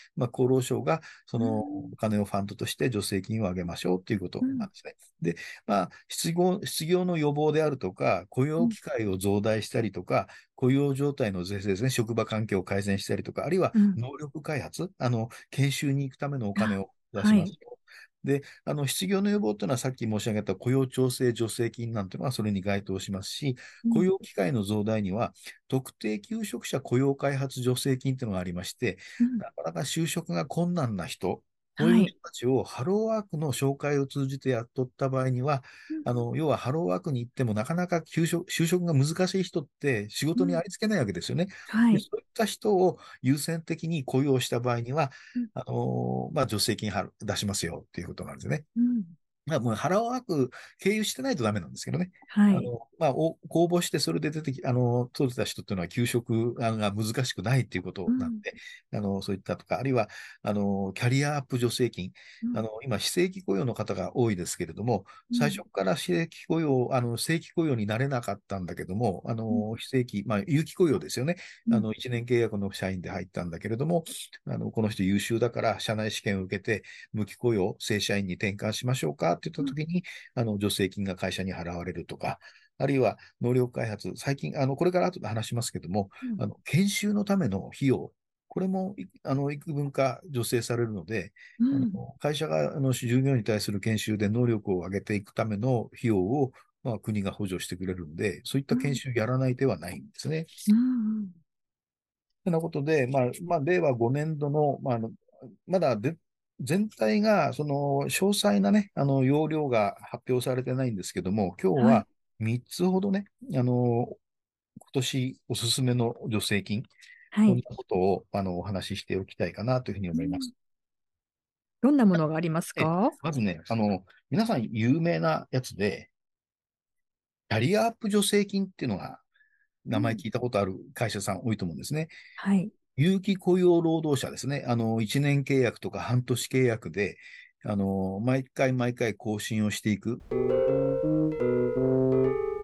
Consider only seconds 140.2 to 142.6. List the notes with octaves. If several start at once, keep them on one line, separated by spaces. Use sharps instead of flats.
B2 G4 A4
A#4 C5
C#3 A#4 C5
D#3
A#4
B2 A4 B4
C3
G4 A4
G#4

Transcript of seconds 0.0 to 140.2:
まあ、厚労省が、その、お金をファンドとして助成金を上げましょうっていうことなんですね。うん、で、まあ、失業、失業の予防であるとか、雇用機会を増大したりとか、雇用状態の是正ですね、職場環境を改善したりとか、あるいは能力開発、あの、研修に行くためのお金を出しますよ。はいで、あの、失業の予防というのはさっき申し上げた雇用調整助成金なんていうのはそれに該当しますし、雇用機会の増大には、特定求職者雇用開発助成金というのがありまして、なかなか就職が困難な人、そういう人たちをハローワークの紹介を通じて雇った場合には、あの、要はハローワークに行ってもなかなか就職就職が難しい人って仕事にありつけないわけですよね。はい。そういった人を優先的に雇用した場合には、あの、まあ、助成金出しますよっていうことなんですよね。うんまあ、もう腹ワーク経由してないとダメなんですけどね。はい。あの、まあ、公募してそれで出てき、あの、取れた人っていうのは給食が難しくないっていうことなんで、うん、あの、そういったとか、あるいは、あの、キャリアアップ助成金。うん、あの、今、非正規雇用の方が多いですけれども、最初から非正規雇用、あの、正規雇用になれなかったんだけども、あの、非正規、まあ、有期雇用ですよね。あの、1年契約の社員で入ったんだけれども、あの、この人優秀だから、社内試験を受けて、無期雇用、正社員に転換しましょうかって言った時に、あの、助成金が会社に払われるとか、あるいは能力開発、最近、あの、これから後で話しますけども、うん、あの、研修のための費用、これも、あの、幾分か助成されるので、うん、あの会社が、あの、従業員に対する研修で能力を上げていくための費用を、まあ、国が補助してくれるんで、そういった研修やらない手はないんですね。うん。てなことで、まあ、まあ、令和5年度の、まあ、まだで、全体が、その、詳細なね、あの、容量が発表されてないんですけども、今日は 3つほどね、はい、あの、今 年おすすめの助成金、はい、こんなことを、あの、お話ししておきたいかなというふうに思います。どんなものがありますか？まずね、あの、皆さん有名なやつで、キャリアアップ助成金っていうのが、名前聞いたことある会社さん多いと思うんですね。はい。有期雇用労働者ですね。あの、1年契約とか半年契約で、あの、毎回毎回更新をしていく。